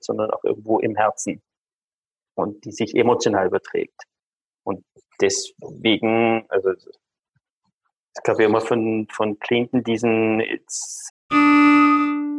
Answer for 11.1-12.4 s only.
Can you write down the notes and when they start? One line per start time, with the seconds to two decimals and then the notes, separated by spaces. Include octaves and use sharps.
11.32 D4 D#6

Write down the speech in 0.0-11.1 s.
sondern auch irgendwo im Herzen und die sich emotional überträgt. Und deswegen, also es gab ja immer von, von Clinton diesen It's